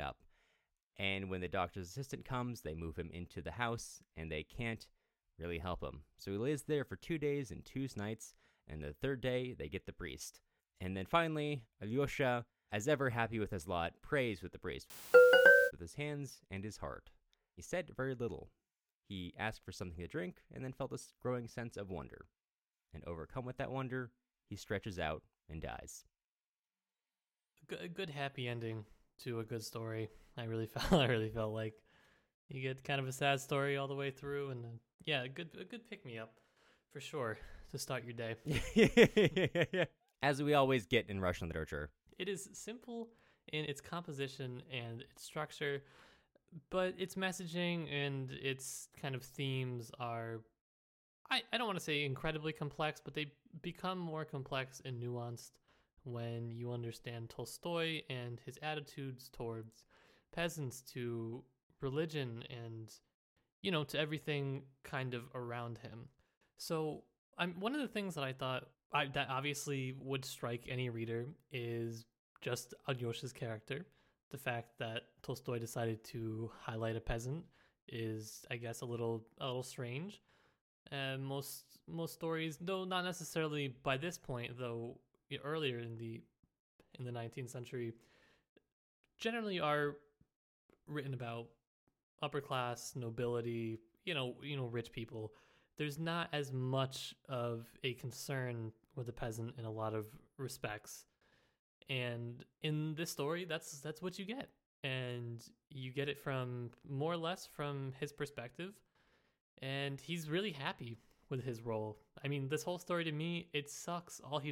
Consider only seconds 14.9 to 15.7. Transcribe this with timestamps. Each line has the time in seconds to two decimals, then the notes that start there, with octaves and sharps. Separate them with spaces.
15.14 B4
15.33 C5
15.46 C#5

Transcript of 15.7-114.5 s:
with his hands and his heart. He said very little. He asked for something to drink and then felt a growing sense of wonder. And overcome with that wonder, he stretches out and dies. A good happy ending to a good story. I really felt I really felt like you get kind of a sad story all the way through, and uh, yeah, a good a good pick me up for sure to start your day. As we always get in Russian literature, it is simple in its composition and its structure, but its messaging and its kind of themes are. I, I don't want to say incredibly complex, but they become more complex and nuanced when you understand Tolstoy and his attitudes towards peasants, to religion, and you know, to everything kind of around him. So, I'm one of the things that I thought I, that obviously would strike any reader is just Alyosha's character. The fact that Tolstoy decided to highlight a peasant is, I guess, a little a little strange. And most most stories, though not necessarily by this point, though earlier in the in the 19th century generally are written about upper class nobility you know you know rich people there's not as much of a concern with the peasant in a lot of respects and in this story that's that's what you get and you get it from more or less from his perspective and he's really happy with his role. I mean, this whole story to me, it sucks. All he